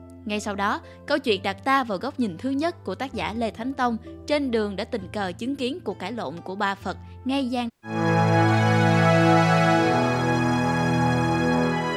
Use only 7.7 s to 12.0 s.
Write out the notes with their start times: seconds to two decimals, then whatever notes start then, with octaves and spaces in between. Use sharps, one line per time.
7.82 A2 E3 G#5
8.30 F#5
8.78 E5
9.26 F#5
9.73 E2 B2 G#5
10.20 G#5
11.63 E2 B5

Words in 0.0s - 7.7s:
Ngay sau đó, câu chuyện đặt ta vào góc nhìn thứ nhất của tác giả Lê Thánh Tông trên đường đã tình cờ chứng kiến cuộc cãi lộn của ba Phật ngay Giang